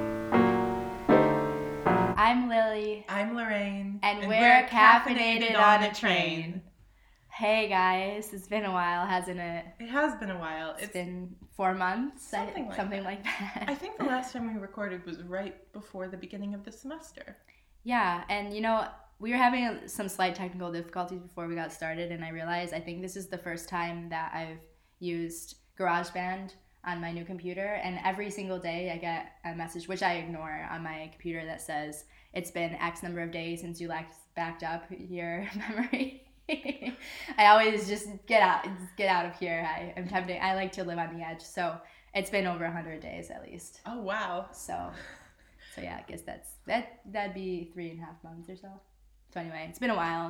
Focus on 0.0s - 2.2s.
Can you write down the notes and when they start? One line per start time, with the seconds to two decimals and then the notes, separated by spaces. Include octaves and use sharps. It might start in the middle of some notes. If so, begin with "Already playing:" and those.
Already playing: A2 D4
0.32 A#2 F#3 A#3 F#4
1.09 D3 A3 D#4 G4 C5
1.86 A#1 A#2 F#3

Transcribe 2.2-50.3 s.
I'm Lily. I'm Lorraine. And, we're, caffeinated, on a train. Hey guys, it's been a while, hasn't it? It has been a while. it's been four months, I- Something like something that. like that. I think the last time we recorded was right before the beginning of the semester. Yeah, and you know, we were having some slight technical difficulties before we got started, and I realized I think this is the first time that I've used GarageBand on my new computer, and every single day I get a message, which I ignore on my computer, that says it's been X number of days since you last backed up your memory. I always just get out, get out of here. I am tempted. I like to live on the edge, so it's been over hundred days at least. Oh wow. So, so yeah, I guess that's that. That'd be three and a half months or so. So anyway, it's been a while.